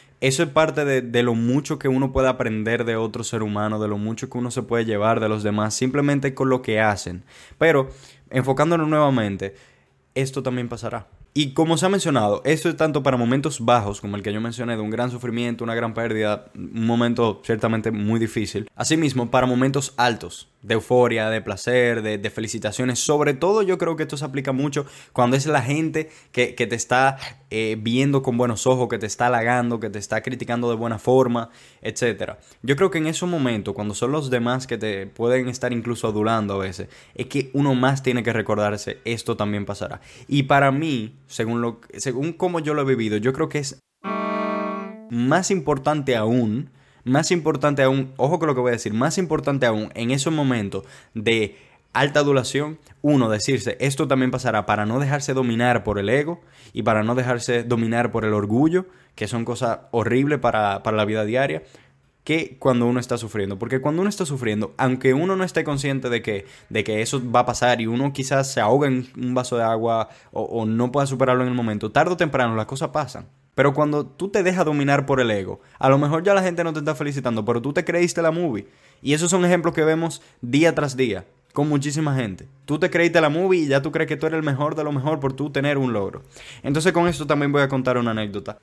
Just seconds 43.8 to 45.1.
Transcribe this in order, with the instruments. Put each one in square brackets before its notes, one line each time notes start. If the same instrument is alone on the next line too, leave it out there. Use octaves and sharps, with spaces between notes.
[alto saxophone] G3 [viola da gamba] A3 [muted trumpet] D#4 [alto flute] C#6